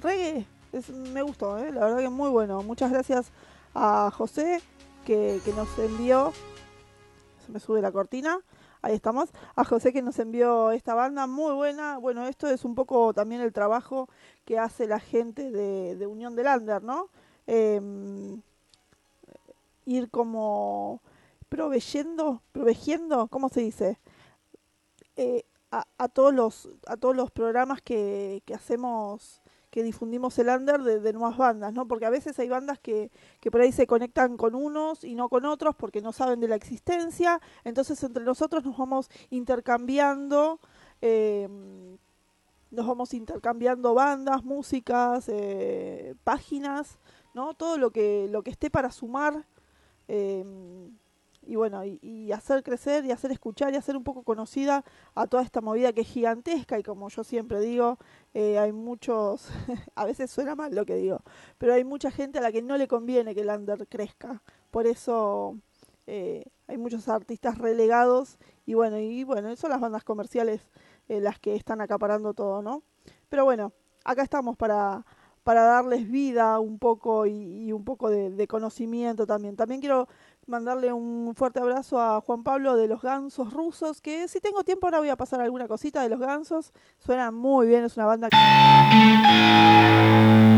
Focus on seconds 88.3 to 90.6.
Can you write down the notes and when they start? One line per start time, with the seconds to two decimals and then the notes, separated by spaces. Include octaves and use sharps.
88.33 C#2 A5
88.92 A3
89.25 A2 G#5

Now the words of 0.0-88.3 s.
¿Reggae? Es- me gustó, eh, la verdad que muy bueno. Muchas gracias a José que, que nos envió. Se me sube la cortina. Ahí estamos. A José que nos envió esta banda muy buena. Bueno, esto es un poco también el trabajo que hace la gente de, Unión del Lander, ¿no? Em, ir como proveyendo, proveyendo, ¿cómo se dice? Eh, a, todos los a todos los programas que, que hacemos que difundimos el under de, nuevas bandas, ¿no? Porque a veces hay bandas que, que por ahí se conectan con unos y no con otros porque no saben de la existencia, entonces entre nosotros nos vamos intercambiando, eh, nos vamos intercambiando bandas, músicas, eh, páginas, ¿no? Todo lo que, lo que esté para sumar y bueno, y, y hacer crecer y hacer escuchar y hacer un poco conocida a toda esta movida que es gigantesca y como yo siempre digo, eh, hay muchos, a veces suena mal lo que digo, pero hay mucha gente a la que no le conviene que el under crezca, por eso eh, hay muchos artistas relegados y bueno, y bueno, son las bandas comerciales eh, las que están acaparando todo, ¿no? Pero bueno, acá estamos para, para darles vida un poco y, un poco de, de conocimiento también. También quiero mandarle un fuerte abrazo a Juan Pablo de los Gansos Rusos, que si tengo tiempo ahora voy a pasar alguna cosita de los Gansos, suenan muy bien, es una banda